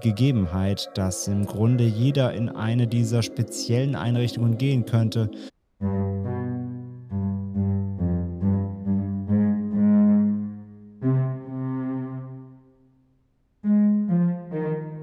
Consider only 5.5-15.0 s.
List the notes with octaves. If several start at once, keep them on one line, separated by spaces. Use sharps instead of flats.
G2
B2
G2
G2
F2
G2
G2
G#2
G#2
C3
C3
G#3
F3
D#3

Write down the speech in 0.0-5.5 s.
Gegebenheit, dass im Grunde jeder in eine dieser speziellen Einrichtungen gehen könnte